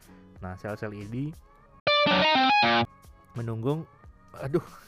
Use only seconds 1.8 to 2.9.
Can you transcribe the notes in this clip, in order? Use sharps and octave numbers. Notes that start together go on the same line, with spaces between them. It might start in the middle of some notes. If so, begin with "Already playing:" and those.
D5
F#3 D4
D#5 A#5
C4
G#5
A#2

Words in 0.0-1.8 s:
nah sel-sel ini